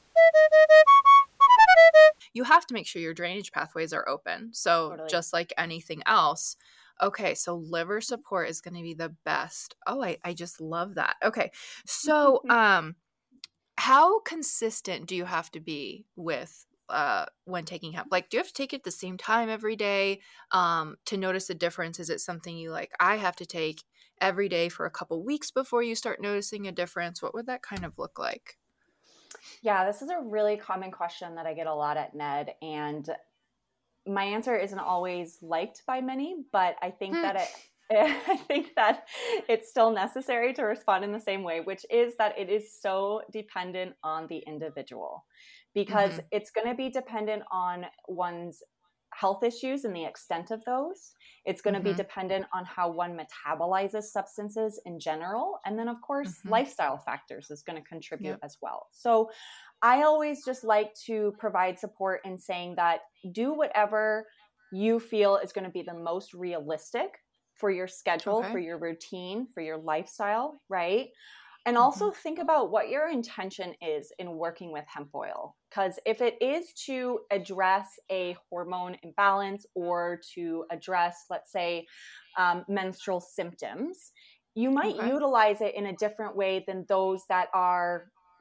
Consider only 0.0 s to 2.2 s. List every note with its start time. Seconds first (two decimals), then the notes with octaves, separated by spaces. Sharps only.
0.16 E5
0.34 D#5
0.51 D#5
0.69 D#5
0.87 C#6
1.05 C#6
1.41 C#6
1.49 B5
1.58 A5
1.67 F#5
1.76 E5
1.94 D#5